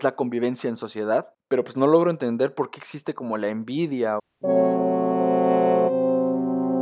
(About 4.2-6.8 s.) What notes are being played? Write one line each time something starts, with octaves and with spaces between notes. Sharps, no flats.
C3 F#3 A3 C4 C#5
C#5
C5
C3 F#3 C4